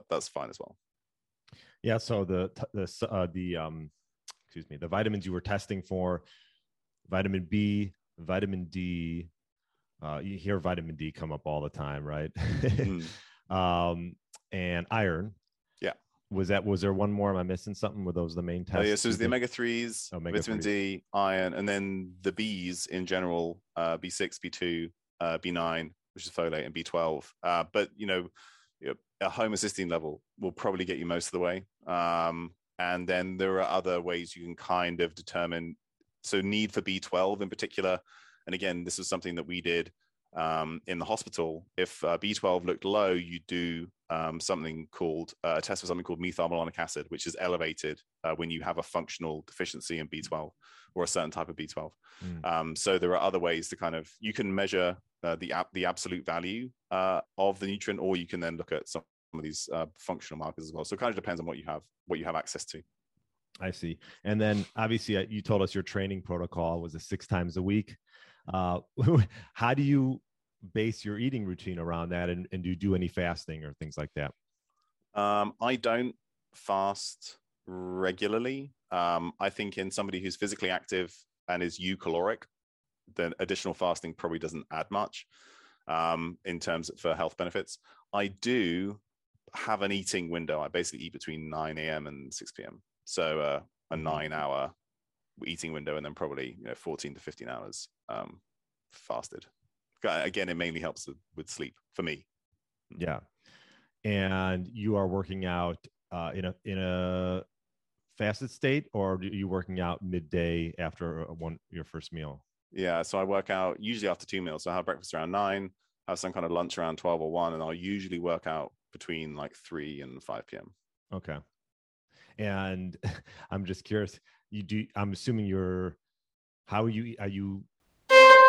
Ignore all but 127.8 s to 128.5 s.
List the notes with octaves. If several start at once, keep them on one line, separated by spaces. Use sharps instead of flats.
C5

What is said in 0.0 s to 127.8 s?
that's fine as well. Yeah. So the the uh, the um, excuse me, the vitamins you were testing for, vitamin B, vitamin D. Uh, you hear vitamin D come up all the time, right? mm. um, and iron. Was that was there one more? Am I missing something? Were those the main tests? Oh, yeah, so it's the omega threes, omega vitamin D, iron, and then the Bs in general, uh, B6, B2, uh, B9, which is folate, and B12. Uh, but you know, a homocysteine level will probably get you most of the way. Um, and then there are other ways you can kind of determine. So need for B12 in particular and again, this is something that we did um, in the hospital. If uh, B12 looked low, you do um, something called uh, a test for something called methylmalonic acid, which is elevated uh, when you have a functional deficiency in B12 or a certain type of B12. Mm. Um, so there are other ways to kind of you can measure uh, the the absolute value uh, of the nutrient, or you can then look at some of these uh, functional markers as well. So it kind of depends on what you have what you have access to. I see. And then obviously, you told us your training protocol was a six times a week. Uh, how do you base your eating routine around that? And, and do you do any fasting or things like that? Um, I don't fast regularly. Um, I think in somebody who's physically active and is eucaloric, then additional fasting probably doesn't add much um, in terms of, for health benefits. I do have an eating window. I basically eat between 9 a.m. and 6 p.m. So uh, a mm-hmm. nine hour eating window and then probably you know 14 to 15 hours um, fasted again it mainly helps with sleep for me. Yeah. And you are working out uh, in a in a fasted state or are you working out midday after one your first meal? Yeah so i work out usually after two meals. So i have breakfast around nine have some kind of lunch around 12 or 1 and i'll usually work out between like 3 and 5 p.m okay. And i'm just curious you do i'm assuming you're how are you are you